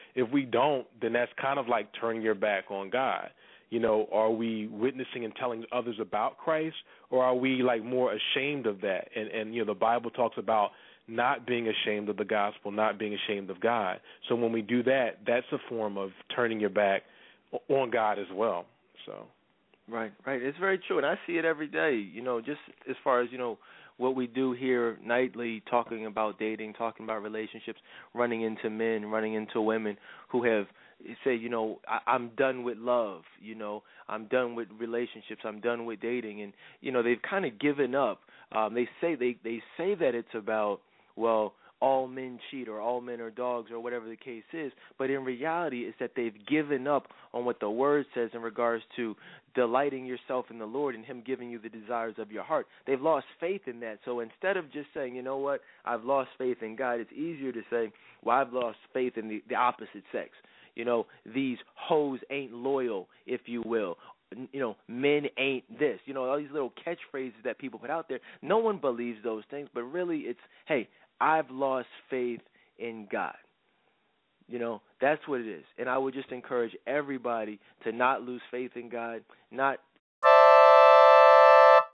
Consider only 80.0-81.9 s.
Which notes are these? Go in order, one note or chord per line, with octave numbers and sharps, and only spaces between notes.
C5 D5 E5 A5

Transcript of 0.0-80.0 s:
If we don't, then that's kind of like turning your back on God. You know, are we witnessing and telling others about Christ, or are we like more ashamed of that? And and you know, the Bible talks about not being ashamed of the gospel, not being ashamed of God. So when we do that, that's a form of turning your back on God as well. So Right, right. It's very true and I see it every day, you know, just as far as, you know, what we do here nightly talking about dating, talking about relationships, running into men, running into women who have say, you know, I, I'm done with love, you know, I'm done with relationships, I'm done with dating and you know, they've kind of given up. Um they say they they say that it's about well, all men cheat or all men are dogs or whatever the case is. But in reality, it's that they've given up on what the word says in regards to delighting yourself in the Lord and Him giving you the desires of your heart. They've lost faith in that. So instead of just saying, you know what, I've lost faith in God, it's easier to say, well, I've lost faith in the, the opposite sex. You know, these hoes ain't loyal, if you will you know, men ain't this. You know, all these little catchphrases that people put out there. No one believes those things, but really it's, hey, I've lost faith in God. You know, that's what it is. And I would just encourage everybody to not lose faith in God, not